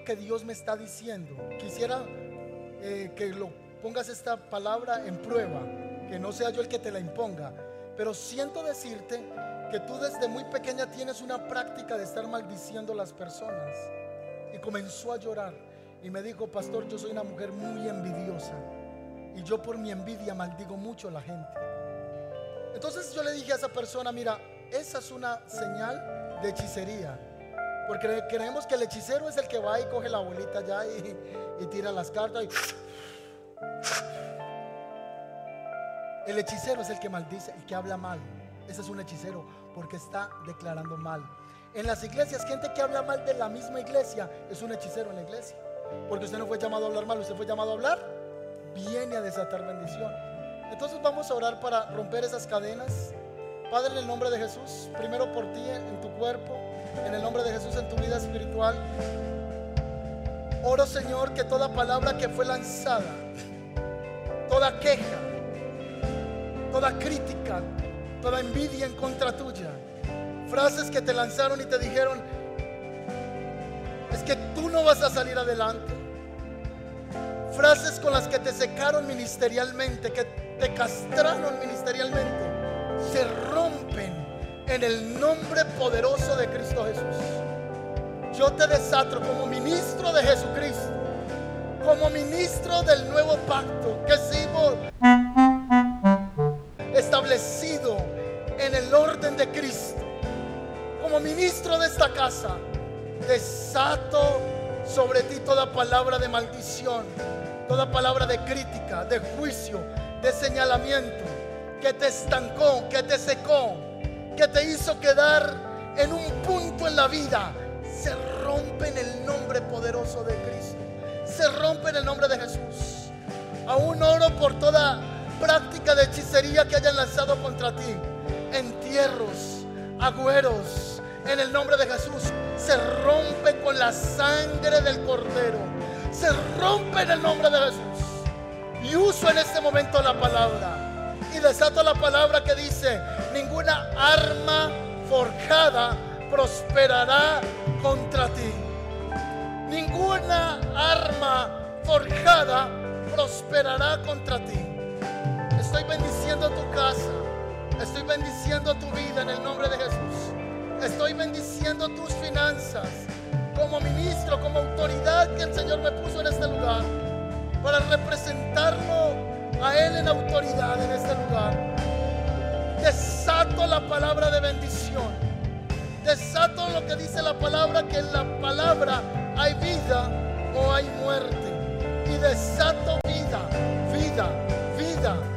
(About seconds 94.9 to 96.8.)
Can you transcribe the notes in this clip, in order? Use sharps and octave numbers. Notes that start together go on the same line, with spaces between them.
B3
C4
B3
G3
D3